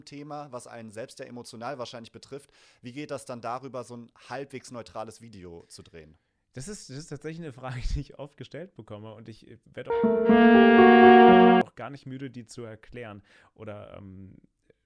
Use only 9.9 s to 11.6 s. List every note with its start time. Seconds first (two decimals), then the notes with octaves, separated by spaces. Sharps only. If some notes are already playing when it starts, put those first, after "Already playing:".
Already playing: A#4
10.03 A3
10.29 A3 A#3
10.54 G4
10.78 F#4
11.03 F#4
11.28 F#3